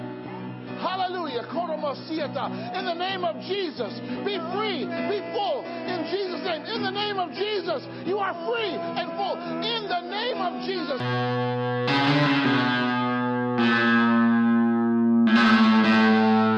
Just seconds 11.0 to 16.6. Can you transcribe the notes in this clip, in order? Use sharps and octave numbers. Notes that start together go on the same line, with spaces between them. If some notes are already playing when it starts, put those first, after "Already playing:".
Already playing: B2
C#3
D3
C#3
B2
A#2
A2
A#2
A2
A2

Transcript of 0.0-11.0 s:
Hallelujah. In the name of Jesus. Be free. Be full. In Jesus' name. In the name of Jesus. You are free and full. In the name of Jesus.